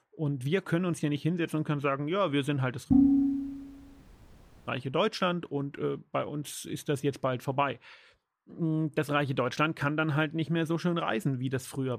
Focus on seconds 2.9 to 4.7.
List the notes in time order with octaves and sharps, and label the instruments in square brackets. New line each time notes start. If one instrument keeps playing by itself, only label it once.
[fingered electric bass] B3 C#4